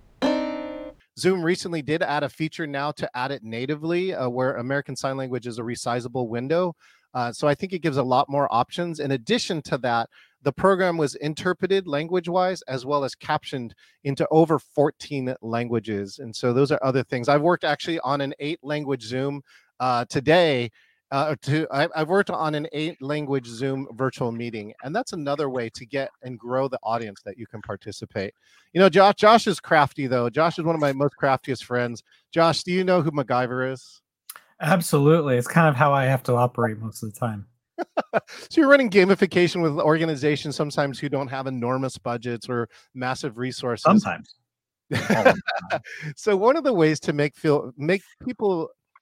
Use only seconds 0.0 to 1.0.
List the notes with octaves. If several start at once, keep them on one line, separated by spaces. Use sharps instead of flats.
C4 D4 D#4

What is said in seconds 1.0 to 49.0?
Zoom recently did add a feature now to add it natively, uh, where American Sign Language is a resizable window. Uh, so I think it gives a lot more options. In addition to that, the program was interpreted language wise as well as captioned into over 14 languages. And so those are other things. I've worked actually on an eight language Zoom uh, today uh, to I, I've worked on an eight language Zoom virtual meeting, and that's another way to get and grow the audience that you can participate. You know, Josh, Josh is crafty though. Josh is one of my most craftiest friends. Josh, do you know who MacGyver is? Absolutely. It's kind of how I have to operate most of the time. So you're running gamification with organizations sometimes who don't have enormous budgets or massive resources. Sometimes. So one of the ways to make feel make people